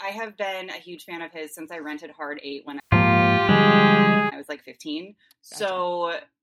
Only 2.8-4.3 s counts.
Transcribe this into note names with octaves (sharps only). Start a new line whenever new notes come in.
G#2 F3 A#3 F4 G4
D3 F3 G3 G#3 G#4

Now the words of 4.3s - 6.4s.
I was like 15. Gotcha. So